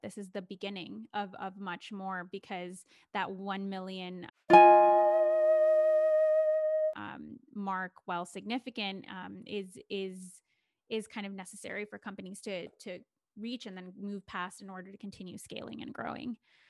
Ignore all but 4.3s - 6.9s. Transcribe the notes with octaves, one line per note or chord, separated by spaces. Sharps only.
F4 D#5 G#5